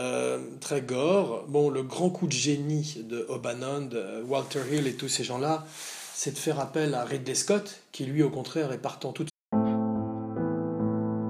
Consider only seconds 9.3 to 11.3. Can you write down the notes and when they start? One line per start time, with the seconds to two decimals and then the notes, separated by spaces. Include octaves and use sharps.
9.52 A2 A3 C4
9.96 A2
10.36 E3 B3
10.80 A2